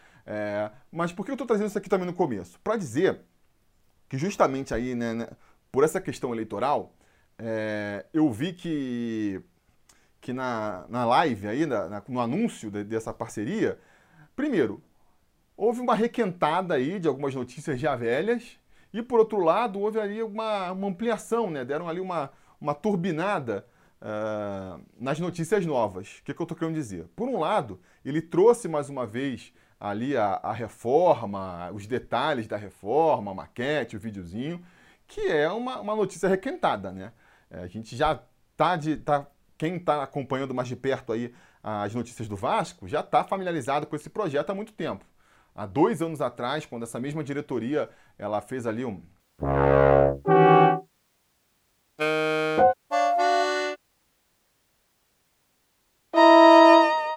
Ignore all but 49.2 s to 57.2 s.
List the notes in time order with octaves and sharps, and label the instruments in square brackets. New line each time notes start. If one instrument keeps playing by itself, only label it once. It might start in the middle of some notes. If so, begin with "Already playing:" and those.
[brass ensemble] C#2
D#3 E3 C#4 F#4 G4
[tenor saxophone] D#3
[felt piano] C5 F#5
[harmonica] D4 C#5 [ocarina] F5
[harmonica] D4 F#4
[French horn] E4 [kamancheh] D#5 A#5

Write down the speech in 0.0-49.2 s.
É, mas por que eu estou trazendo isso aqui também no começo? Para dizer que justamente aí, né, né por essa questão eleitoral, é, eu vi que que na, na live aí, na, no anúncio de, dessa parceria, primeiro, houve uma requentada aí de algumas notícias já velhas, e por outro lado, houve ali uma, uma ampliação, né? Deram ali uma, uma turbinada uh, nas notícias novas. O que, que eu estou querendo dizer? Por um lado, ele trouxe mais uma vez ali a, a reforma, os detalhes da reforma, a maquete, o videozinho, que é uma, uma notícia requentada, né? É, a gente já está tá quem está acompanhando mais de perto aí as notícias do Vasco já está familiarizado com esse projeto há muito tempo. Há dois anos atrás, quando essa mesma diretoria ela fez ali um,